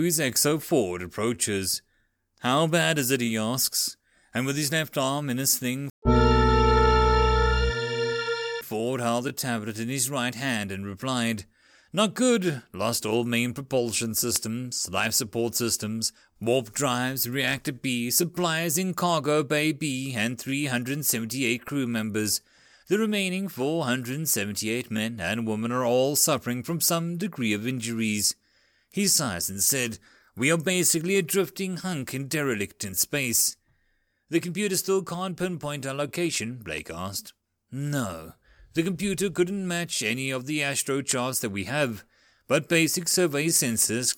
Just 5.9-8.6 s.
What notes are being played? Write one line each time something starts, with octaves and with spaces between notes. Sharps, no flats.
B1 B2 A#3 A4 A#4 F6 A6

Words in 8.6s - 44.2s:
Ford held the tablet in his right hand and replied, Not good. Lost all main propulsion systems, life support systems, warp drives, reactor B, supplies in cargo bay B, and 378 crew members. The remaining 478 men and women are all suffering from some degree of injuries. He sighs and said, We are basically a drifting hunk in derelict in space. The computer still can't pinpoint our location, Blake asked. No. The computer couldn't match any of the astro charts that we have, but basic survey sensors